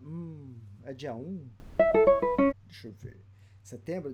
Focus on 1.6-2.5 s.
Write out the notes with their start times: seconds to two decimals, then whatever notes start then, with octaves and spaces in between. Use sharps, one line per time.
1.79 E5
1.94 A4
2.07 C#5
2.22 B4
2.38 C#4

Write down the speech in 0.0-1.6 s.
Hum, é dia 1?